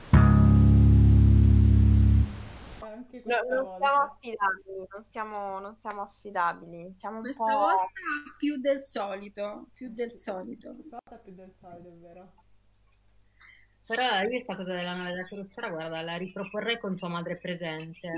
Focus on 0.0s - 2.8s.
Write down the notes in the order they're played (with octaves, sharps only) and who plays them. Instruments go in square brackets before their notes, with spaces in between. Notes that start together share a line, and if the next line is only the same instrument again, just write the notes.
[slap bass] C#2 G#2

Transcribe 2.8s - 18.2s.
Anche No, non siamo affidabili, non siamo, non siamo affidabili. Siamo un Questa po'... volta più del solito, più del solito. Questa volta più del solito, è vero. Però io questa cosa della nave da crociera, guarda, la riproporrei con tua madre presente.